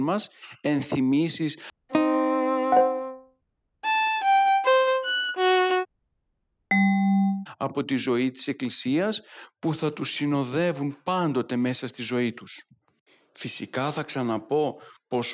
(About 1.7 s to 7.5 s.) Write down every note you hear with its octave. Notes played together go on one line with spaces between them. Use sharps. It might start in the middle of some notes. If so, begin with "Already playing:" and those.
C4 D#4
C5 F#5
A5
G5
C5
F#6
F#4
G3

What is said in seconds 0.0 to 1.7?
μας ενθυμίσεις